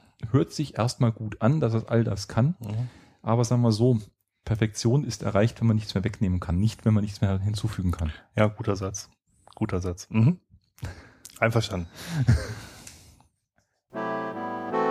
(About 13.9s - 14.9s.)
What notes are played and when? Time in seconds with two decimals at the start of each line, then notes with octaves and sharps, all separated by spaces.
13.93 C3 F#3 A3 E4 G4
14.31 A2 G3 B3 E4
14.70 E3 A3 C4 F#4 A4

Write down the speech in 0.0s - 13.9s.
hört sich erstmal gut an, dass es all das kann. Mhm. Aber sagen wir so, Perfektion ist erreicht, wenn man nichts mehr wegnehmen kann, nicht wenn man nichts mehr hinzufügen kann. ja, guter Satz. Guter Satz. Mhm. Einverstanden.